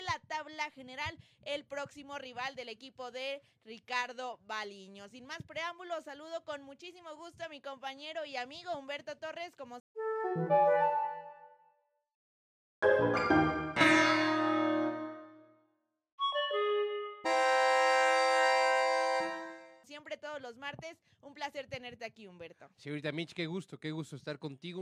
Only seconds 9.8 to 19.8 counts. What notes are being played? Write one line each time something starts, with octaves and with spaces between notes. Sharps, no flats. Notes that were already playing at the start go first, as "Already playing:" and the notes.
A4
F#4
E3 B4
D5 G#5
B4
A5
G#4 C5 C#5 D#5 G6 G#6
A#1 B4
D6 F6 C7 D7
D#2 D#4 G5 G6
A#2 D#4
C#6
D5
G#4
E4 C5 G5 A#5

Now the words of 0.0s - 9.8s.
la tabla general, el próximo rival del equipo de Ricardo Baliño. Sin más preámbulos, saludo con muchísimo gusto a mi compañero y amigo Humberto Torres, como